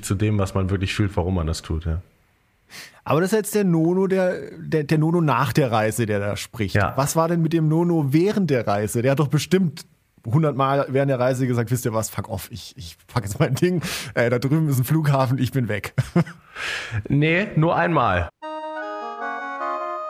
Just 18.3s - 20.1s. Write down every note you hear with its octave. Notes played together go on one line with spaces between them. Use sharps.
D#4 A#5
D#4
F#5
G#4 G#5
A#3
C#4 F#5
C#4
F4 D#5
F4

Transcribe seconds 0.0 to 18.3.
zu dem, was man wirklich fühlt, warum man das tut, ja. Aber das ist jetzt der Nono, der, der, der Nono nach der Reise, der da spricht. Ja. Was war denn mit dem Nono während der Reise? Der hat doch bestimmt hundertmal während der Reise gesagt, wisst ihr was, fuck off, ich, ich pack jetzt mein Ding, äh, da drüben ist ein Flughafen, ich bin weg. nee, nur einmal.